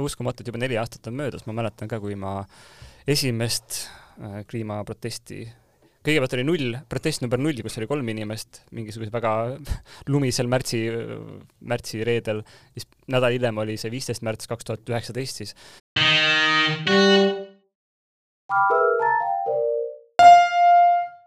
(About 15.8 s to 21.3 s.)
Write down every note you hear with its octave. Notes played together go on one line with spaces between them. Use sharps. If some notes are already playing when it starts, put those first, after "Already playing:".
D#3
G3 F#4
G5 B5 D6 F6
G#4 A#4 B4 E5 E6 F6
A5 A#5 A6
F5 G5
A#4 C5 D5
F5